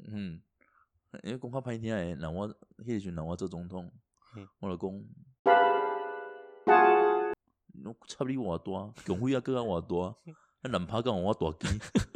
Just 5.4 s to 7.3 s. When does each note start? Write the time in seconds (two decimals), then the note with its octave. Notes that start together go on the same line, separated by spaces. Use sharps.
5.46 G4 G#4 B4 F5 A5 B5
6.67 F4 F#4 G#4 F#5 A5